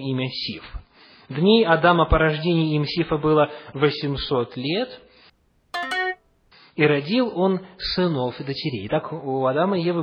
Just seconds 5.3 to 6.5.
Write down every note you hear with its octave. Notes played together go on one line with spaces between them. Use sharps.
F4
C4
F#4